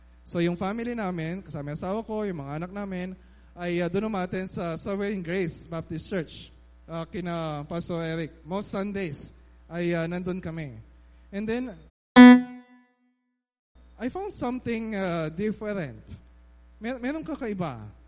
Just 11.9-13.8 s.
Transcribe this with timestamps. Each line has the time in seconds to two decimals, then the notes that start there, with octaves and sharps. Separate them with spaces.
12.16 B3